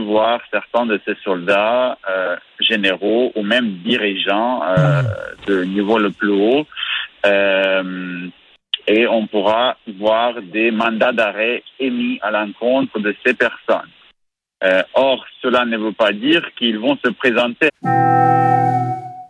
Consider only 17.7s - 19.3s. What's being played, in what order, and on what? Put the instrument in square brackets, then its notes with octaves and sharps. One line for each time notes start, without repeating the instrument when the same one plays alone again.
[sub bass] B2 [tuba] E3 [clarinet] C4 [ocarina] F#5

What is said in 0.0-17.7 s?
voir certains de ces soldats euh, généraux ou même dirigeants euh, de niveau le plus haut. Euh, et on pourra voir des mandats d'arrêt émis à l'encontre de ces personnes. Euh, or, cela ne veut pas dire qu'ils vont se présenter